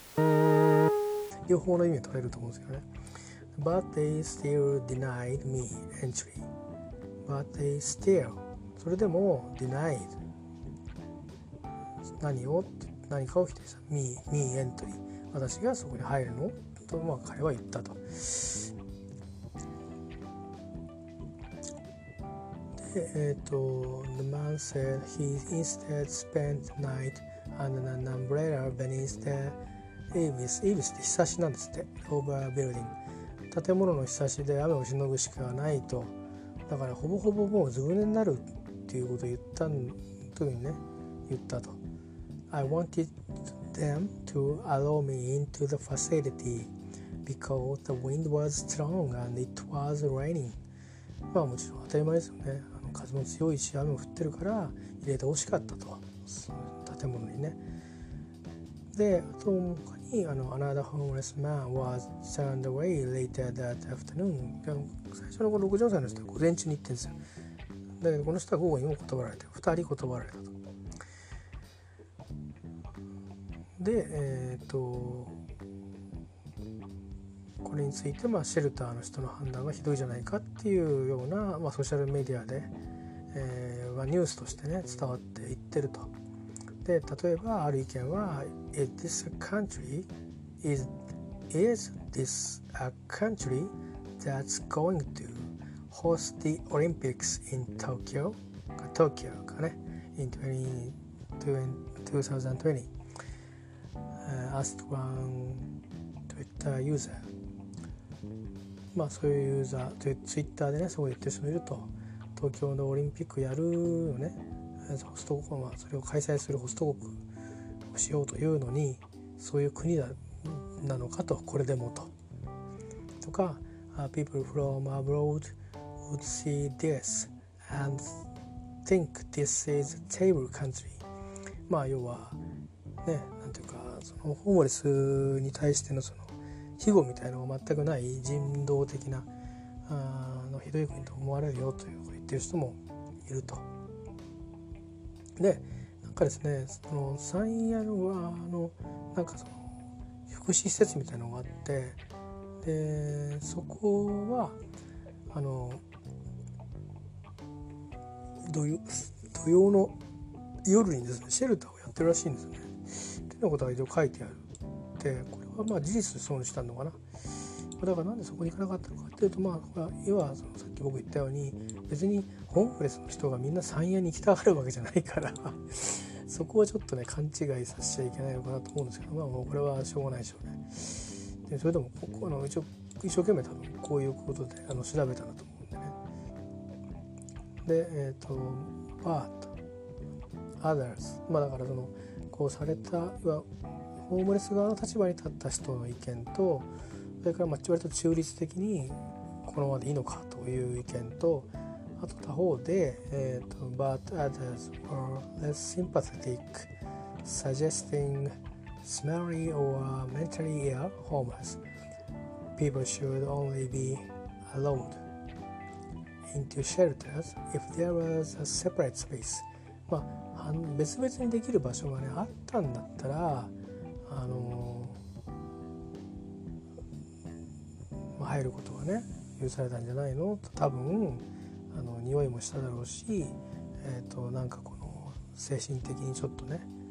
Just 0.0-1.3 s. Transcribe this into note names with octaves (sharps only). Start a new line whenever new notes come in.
D#3 G#4 A#4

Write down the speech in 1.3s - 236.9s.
両方の意味で取れると思うんですけどね。But they still denied me entry But they still それでも denied. 何を？何かを否定した。Me, me entry 私がそこに入るの？とまあ彼は言ったと。えっ、ー、と The man said he instead spent night under an umbrella beneath the Avis Avis ってひさしなんですって over a building 建物のひさしで雨をしのぐしかないとだからほぼほぼもうずぶ濡れになるっていうことを言った時にね言ったと I wanted them to allow me into the facility because the wind was strong and it was raining まあもちろん当たり前ですよね風も強いし雨も降ってるから入れてほしかったと。建物にね。であと他にあの Another homeless man was turned away later that afternoon 最初の64歳の人は午前中に行ってるんですよ。だけどこの人は午後にも断られて2人断られたと。でえっ、ー、とこれについて、まあ、シェルターの人の判断がひどいじゃないかっていうような、まあ、ソーシャルメディアで、えーまあ、ニュースとしてね伝わっていってると。で例えばある意見は「Is this a country? Is, is this a country that's going to host the Olympics in Tokyo?」か Tokyo かね in 20, 2020、uh, asked one Twitter user まあそういうユーザーツイッターでねそう言ってる人もいると。東京のオリンピックやるよね。ホスト国、まあ、それを開催するホスト国をしようというのにそういう国だなのかと。これでもと。とか「People from abroad would see this and think this is a table country」まあ要はねなんていうかそのホームレスに対してのその庇護みたいのが全くない人道的なあのひどい国と思われるよということを言ってる人もいると。でなんかですねその山陰のはあのなんかその福祉施設みたいのがあってでそこはあの土土曜の夜にですねシェルターをやってるらしいんですよね。っていうようなことが一応書いてある。でこれまあ事実そうにしたのかな。だからなんでそこに行かなかったのかっていうとまあ要はそのさっき僕言ったように別にホームレスの人がみんな山谷に行きたがるわけじゃないからそこはちょっとね勘違いさせちゃいけないのかなと思うんですけどまあもうこれはしょうがないでしょうね。でそれでもここの一応一生懸命多分こういうことであの調べたなと思うんでね。でえっ、ー、と「バート」「others」まあだからその こうされたホームレス側の立場に立った人の意見とそれからまあ割と中立的にこのままでいいのかという意見と あと他方で、えーと、But others were less sympathetic suggesting smelly or mentally ill homeless people should only be allowed into shelters if there was a separate space まあ別々にできる場所がねあったんだったらあのまあ、入ることはね許されたんじゃないの？と多分あの匂いもしただろうし、えーと、なんかこの精神的にちょっとね、